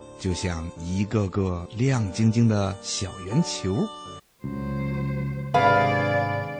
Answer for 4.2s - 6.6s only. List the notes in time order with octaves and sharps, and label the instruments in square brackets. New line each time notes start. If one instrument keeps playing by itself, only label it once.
[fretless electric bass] C#2 [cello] F#3 C5
[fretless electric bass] G#1 C3 [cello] D4 D5 [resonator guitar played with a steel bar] G#4 B4 F5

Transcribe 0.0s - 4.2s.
就像一个个亮晶晶的小圆球。